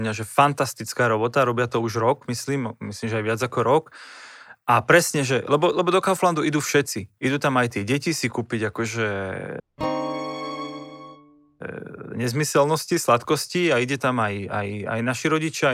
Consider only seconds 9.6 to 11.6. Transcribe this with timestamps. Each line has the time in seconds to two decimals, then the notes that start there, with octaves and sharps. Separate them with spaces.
9.81 D3 C4 D#4 C#6